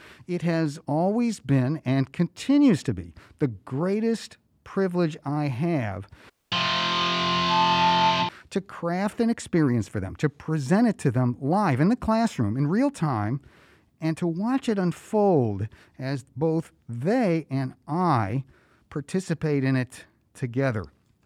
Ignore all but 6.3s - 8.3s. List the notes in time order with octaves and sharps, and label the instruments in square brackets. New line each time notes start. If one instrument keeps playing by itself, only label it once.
[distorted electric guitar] C3 F3
[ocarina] A5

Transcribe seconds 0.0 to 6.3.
It has always been and continues to be the greatest privilege I have